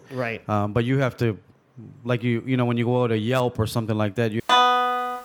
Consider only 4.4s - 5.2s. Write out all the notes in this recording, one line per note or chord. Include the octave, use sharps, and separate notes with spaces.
B3